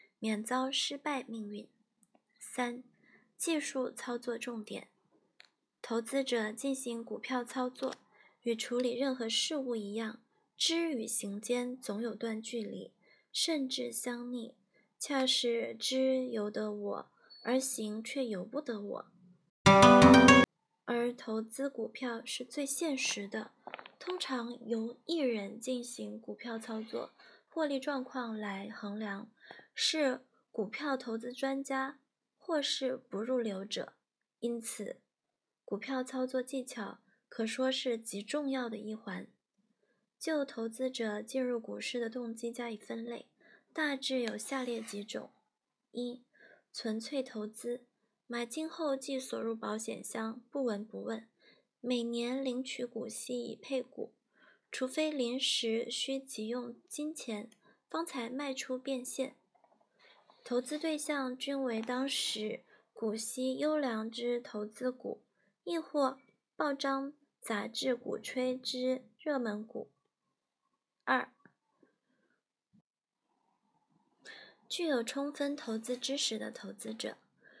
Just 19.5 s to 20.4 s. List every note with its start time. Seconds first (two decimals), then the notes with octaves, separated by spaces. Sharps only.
19.66 G3
19.82 B3
20.02 F2
20.14 G5
20.28 C#5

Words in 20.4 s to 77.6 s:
而投资股票是最现实的，通常由一人进行股票操作，获利状况来衡量，是股票投资专家或是不入流者。因此，股票操作技巧可说是极重要的一环。就投资者进入股市的动机加以分类，大致有下列几种：一、纯粹投资。买进后即锁入保险箱，不闻不问，每年领取股息以配股，除非临时需急用金钱，方才卖出变现。投资对象均为当时股息优良之投资股，亦或报章杂志鼓吹之热门股。二、具有充分投资知识的投资者。